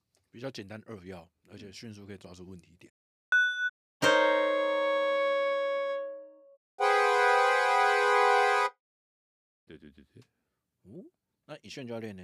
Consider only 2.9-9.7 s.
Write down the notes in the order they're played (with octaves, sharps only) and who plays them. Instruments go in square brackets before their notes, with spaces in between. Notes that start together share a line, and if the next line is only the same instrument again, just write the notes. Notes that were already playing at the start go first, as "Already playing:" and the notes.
[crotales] F#6
[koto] D#4 A#4 C5 [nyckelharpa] C#5
[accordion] G#4 B4 C5 F#5 G5